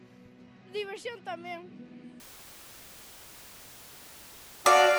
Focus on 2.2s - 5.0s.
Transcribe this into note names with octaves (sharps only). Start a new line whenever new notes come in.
F#4 D5 F5 A5